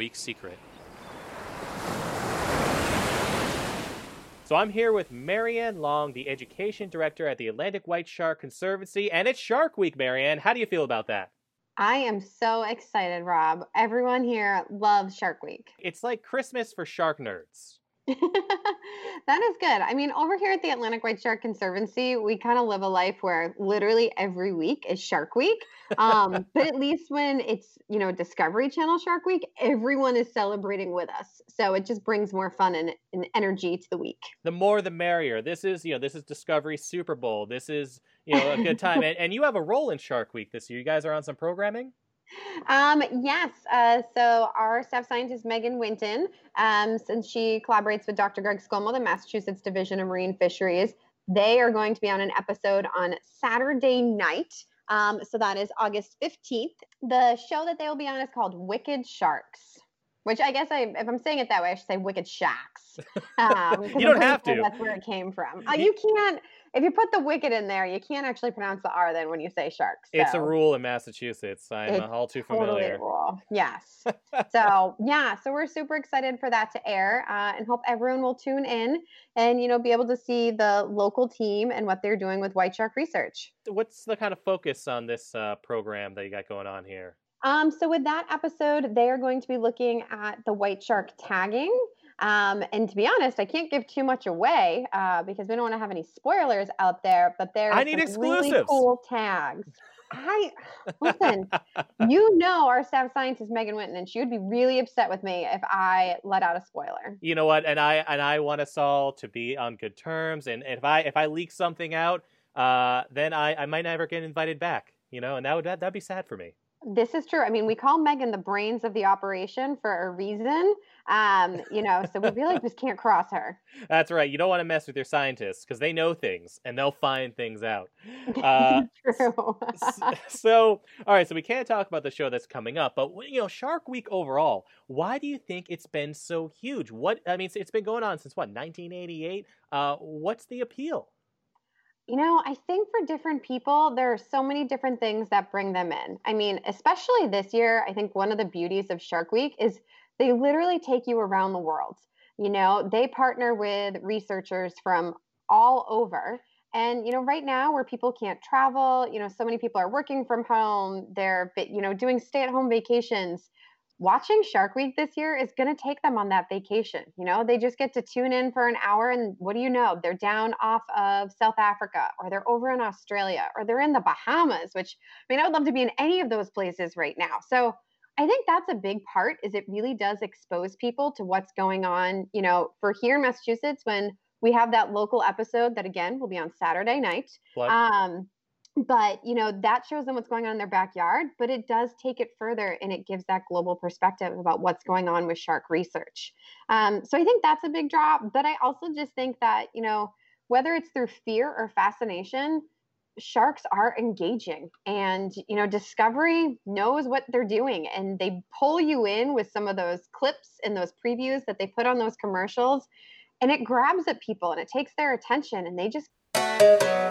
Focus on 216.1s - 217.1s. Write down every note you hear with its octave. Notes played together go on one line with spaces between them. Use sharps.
A3 F#4
G#3
F#3 B3